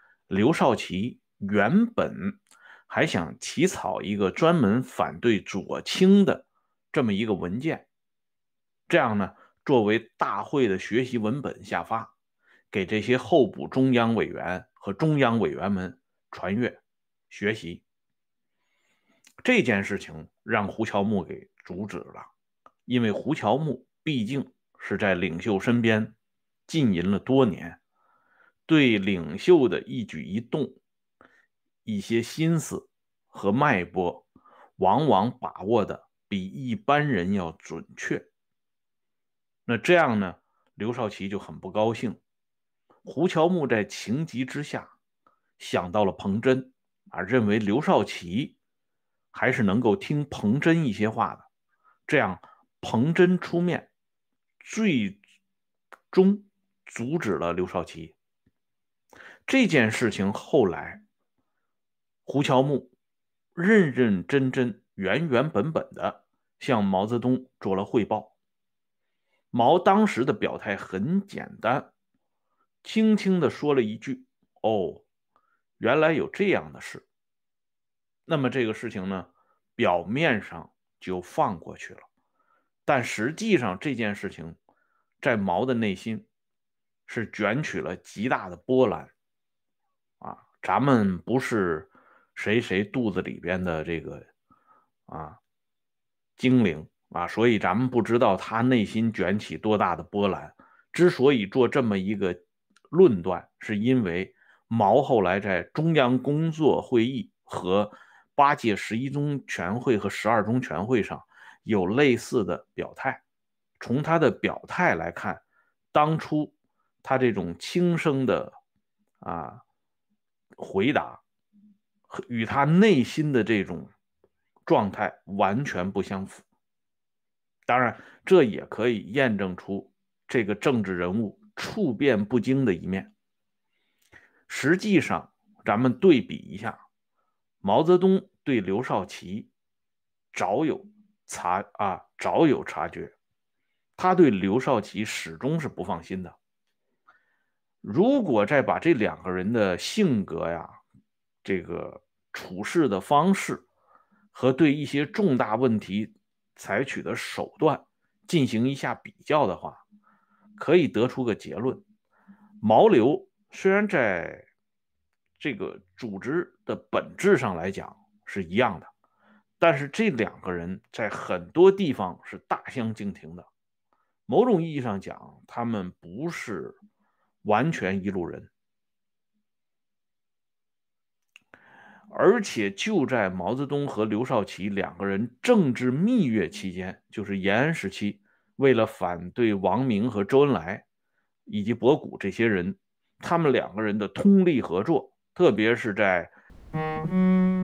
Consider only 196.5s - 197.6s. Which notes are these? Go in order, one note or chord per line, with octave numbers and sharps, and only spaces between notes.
D#3
F#3